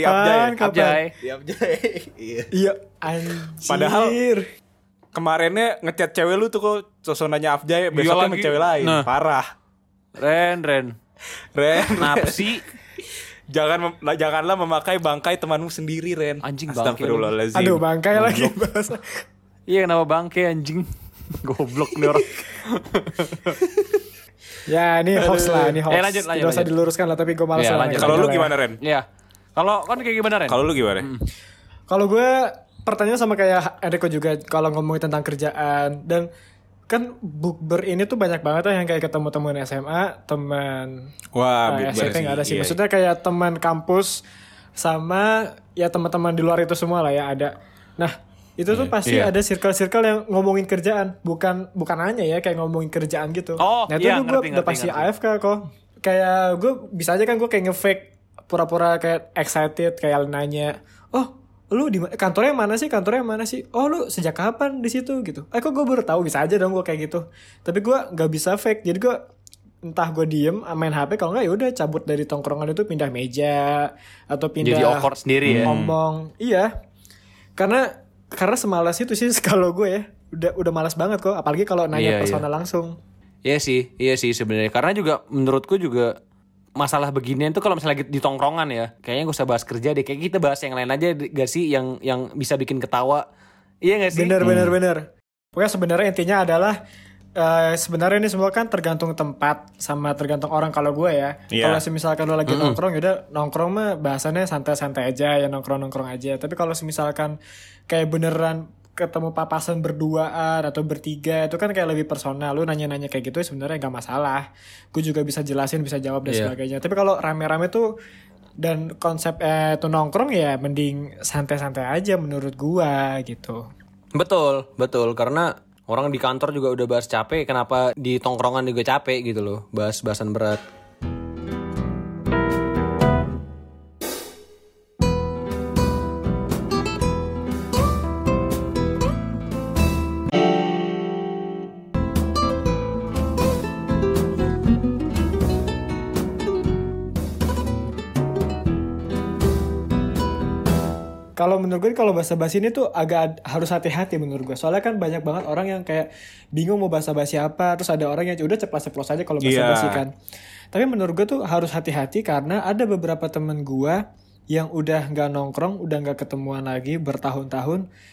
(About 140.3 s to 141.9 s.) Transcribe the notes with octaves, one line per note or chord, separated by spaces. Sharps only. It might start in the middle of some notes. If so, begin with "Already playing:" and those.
D3 F3 G3 A3 F#4